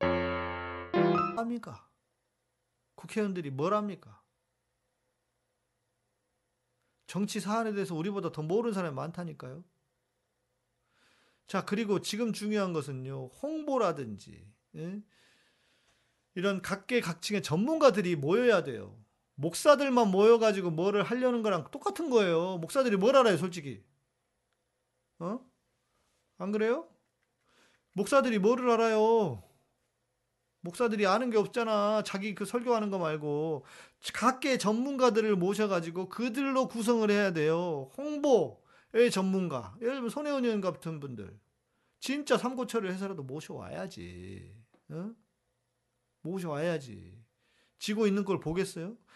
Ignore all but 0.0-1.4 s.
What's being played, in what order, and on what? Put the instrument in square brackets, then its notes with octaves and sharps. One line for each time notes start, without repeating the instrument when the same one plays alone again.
[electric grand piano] F2 C#5
E3 G3 F4
D#6 E6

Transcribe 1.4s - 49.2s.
합니까? 국회의원들이 뭘 합니까? 정치 사안에 대해서 우리보다 더 모르는 사람이 많다니까요. 자, 그리고 지금 중요한 것은요, 홍보라든지, 예? 이런 각계각층의 전문가들이 모여야 돼요. 목사들만 모여가지고 뭐를 하려는 거랑 똑같은 거예요. 목사들이 뭘 알아요, 솔직히? 어? 안 그래요? 목사들이 뭐를 알아요? 목사들이 아는 게 없잖아. 자기 그 설교하는 거 말고. 각계 전문가들을 모셔가지고 그들로 구성을 해야 돼요. 홍보의 전문가. 예를 들면 손혜원 의원 같은 분들. 진짜 삼고초를 해서라도 모셔와야지. 어? 모셔와야지. 지고 있는 걸 보겠어요?